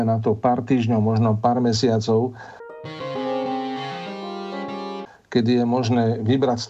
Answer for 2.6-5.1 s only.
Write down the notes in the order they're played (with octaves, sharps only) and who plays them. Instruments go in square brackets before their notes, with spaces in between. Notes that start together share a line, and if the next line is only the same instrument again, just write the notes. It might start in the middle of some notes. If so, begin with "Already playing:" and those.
Already playing: [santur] A#4
D#5
[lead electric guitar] D#3 [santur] C#5
[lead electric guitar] C#3 [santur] C5
[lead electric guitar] C3 [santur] G#4
[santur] C4 C#4
[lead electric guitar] C3 [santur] C4
[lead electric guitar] C#3
F3
[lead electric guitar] G3 [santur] D#4
[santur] F4
C#4
[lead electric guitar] G3